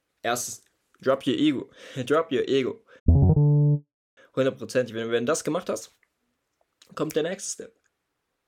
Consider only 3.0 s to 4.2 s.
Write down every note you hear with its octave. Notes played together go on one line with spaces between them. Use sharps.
E2
C#3
F#2
D#3
D3